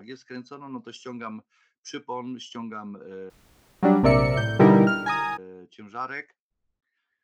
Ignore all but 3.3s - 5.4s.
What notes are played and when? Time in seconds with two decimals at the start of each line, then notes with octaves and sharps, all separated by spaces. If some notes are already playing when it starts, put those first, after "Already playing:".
3.83 F#3 G3 D4
4.03 A#1 C3 A#4 D5 E5 C#7
4.37 A2 G6
4.59 B2 D3 G3 D#4 E4 A#4
4.87 F6
5.06 G#5 A#5 D#6